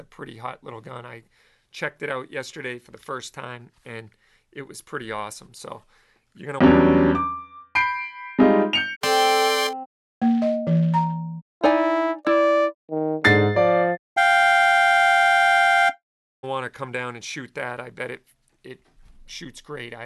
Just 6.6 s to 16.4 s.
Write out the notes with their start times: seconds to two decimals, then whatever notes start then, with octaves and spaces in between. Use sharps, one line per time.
6.61 E2 F#3 G3 C#4 D4
7.15 D6
7.75 B5 G6 C7 D7
8.39 G3 G#3 D#4 F4
8.73 G6 C#7 F7
9.03 C4 A4 D5 G5 C6
10.22 A#3
10.42 D#5
10.67 E3
10.94 A#5
11.64 D#4 E4 D5 G#5
12.27 E4 D5
12.90 D#3
13.24 G#2 D3 A6 C7
13.56 F3 D5
14.17 F5 G5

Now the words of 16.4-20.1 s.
want to come down and shoot that. I bet it it shoots great. I